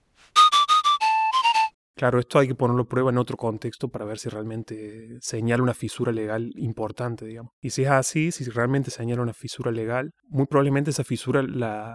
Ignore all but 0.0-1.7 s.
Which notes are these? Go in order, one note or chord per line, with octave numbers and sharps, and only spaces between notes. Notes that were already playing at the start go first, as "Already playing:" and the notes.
D#6
D6
D#6
D6
A5
C6
A#5
A5